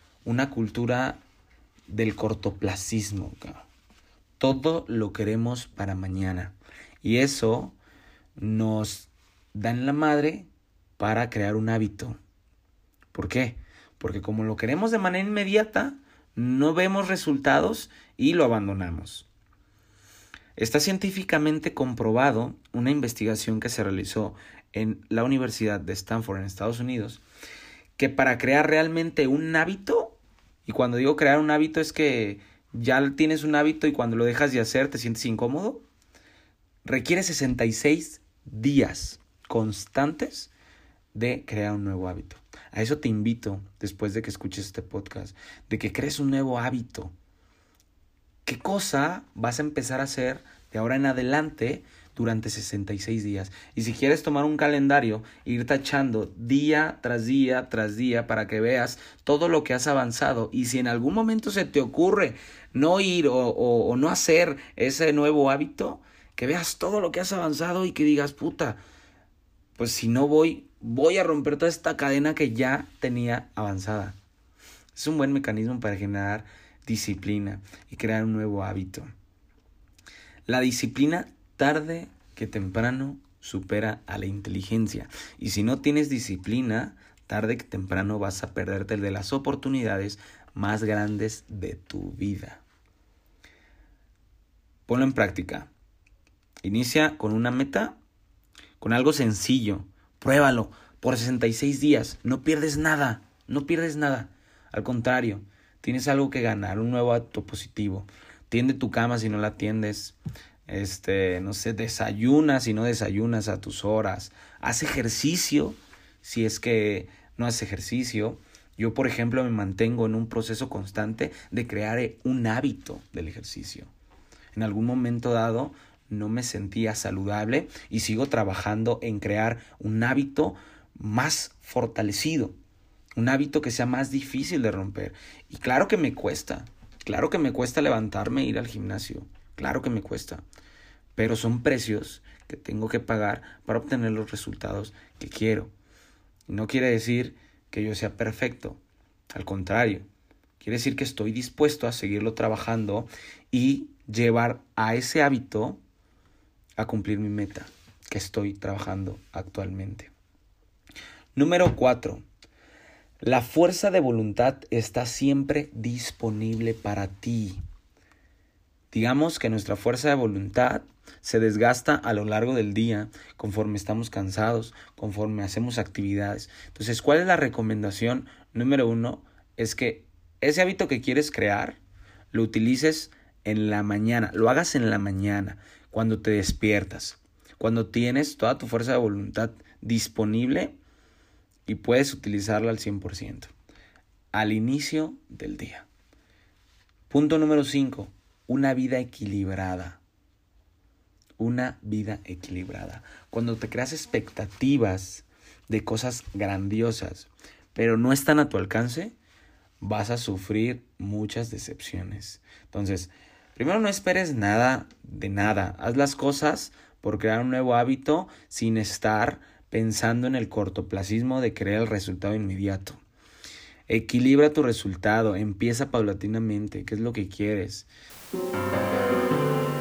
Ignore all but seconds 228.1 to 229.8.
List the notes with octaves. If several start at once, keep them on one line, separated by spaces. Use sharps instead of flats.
F#3 C4
G2
A1
B3
F#3
D3
E2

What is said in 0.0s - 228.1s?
una cultura del cortoplacismo. Todo lo queremos para mañana. Y eso nos da en la madre para crear un hábito. ¿Por qué? Porque como lo queremos de manera inmediata, no vemos resultados y lo abandonamos. Está científicamente comprobado una investigación que se realizó en la Universidad de Stanford en Estados Unidos que para crear realmente un hábito y cuando digo crear un hábito es que ya tienes un hábito y cuando lo dejas de hacer te sientes incómodo. Requiere 66 días constantes de crear un nuevo hábito. A eso te invito después de que escuches este podcast, de que crees un nuevo hábito. ¿Qué cosa vas a empezar a hacer de ahora en adelante durante 66 días. Y si quieres tomar un calendario, ir tachando día tras día tras día para que veas todo lo que has avanzado. Y si en algún momento se te ocurre no ir o, o no hacer ese nuevo hábito, que veas todo lo que has avanzado y que digas, puta, pues si no voy, voy a romper toda esta cadena que ya tenía avanzada. Es un buen mecanismo para generar disciplina y crear un nuevo hábito. La disciplina tarde que temprano supera a la inteligencia. Y si no tienes disciplina, tarde que temprano vas a perderte de las oportunidades más grandes de tu vida. Ponlo en práctica. Inicia con una meta, con algo sencillo. Pruébalo por 66 días. No pierdes nada. No pierdes nada. Al contrario, tienes algo que ganar, un nuevo acto positivo. Tiende tu cama si no la atiendes este, no sé, desayunas y no desayunas a tus horas, haz ejercicio si es que no haces ejercicio. Yo, por ejemplo, me mantengo en un proceso constante de crear un hábito del ejercicio. En algún momento dado no me sentía saludable y sigo trabajando en crear un hábito más fortalecido, un hábito que sea más difícil de romper. Y claro que me cuesta, claro que me cuesta levantarme e ir al gimnasio. Claro que me cuesta, pero son precios que tengo que pagar para obtener los resultados que quiero. no quiere decir que yo sea perfecto, al contrario, quiere decir que estoy dispuesto a seguirlo trabajando y llevar a ese hábito a cumplir mi meta. que estoy trabajando actualmente. Número 4. La fuerza de voluntad está siempre disponible para ti. Digamos que nuestra fuerza de voluntad se desgasta a lo largo del día conforme estamos cansados, conforme hacemos actividades. Entonces, ¿cuál es la recomendación? Número uno, es que ese hábito que quieres crear lo utilices en la mañana, lo hagas en la mañana, cuando te despiertas, cuando tienes toda tu fuerza de voluntad disponible y puedes utilizarla al 100%, al inicio del día. Punto número 5 una vida equilibrada. Una vida equilibrada. Cuando te creas expectativas de cosas grandiosas, pero no están a tu alcance, vas a sufrir muchas decepciones. Entonces, primero no esperes nada de nada. Haz las cosas por crear un nuevo hábito sin estar pensando en el cortoplacismo de querer el resultado inmediato. Equilibra tu resultado, empieza paulatinamente, qué es lo que quieres.